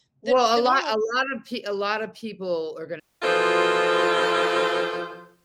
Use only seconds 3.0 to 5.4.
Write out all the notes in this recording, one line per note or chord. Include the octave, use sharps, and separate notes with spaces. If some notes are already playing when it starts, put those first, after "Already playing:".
B2 E3 F3 F4 A4 C5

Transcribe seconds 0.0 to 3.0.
The, well, a lot, normal- a lot of pe- a lot of people are going